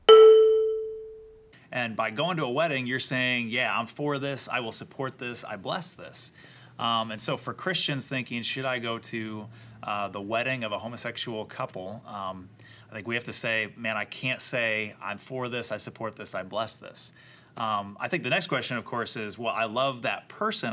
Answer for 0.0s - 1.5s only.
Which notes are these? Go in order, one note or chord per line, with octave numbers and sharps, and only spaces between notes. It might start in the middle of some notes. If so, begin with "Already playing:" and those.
A4